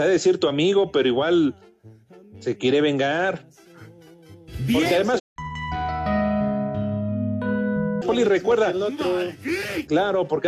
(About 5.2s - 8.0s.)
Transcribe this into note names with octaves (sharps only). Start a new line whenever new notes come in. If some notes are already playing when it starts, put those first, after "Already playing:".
D#2 B5
B5
D#2 F#5
E5
G#3 D#5
C#3
G#2
B3
G#3 B4
E3